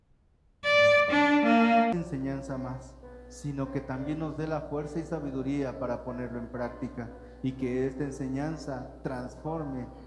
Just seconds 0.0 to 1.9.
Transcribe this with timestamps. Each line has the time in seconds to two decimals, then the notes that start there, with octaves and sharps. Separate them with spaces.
0.64 D5
1.11 D4
1.45 A#3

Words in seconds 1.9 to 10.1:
enseñanza más, sino que también nos dé la fuerza y sabiduría para ponerlo en práctica y que esta enseñanza transforme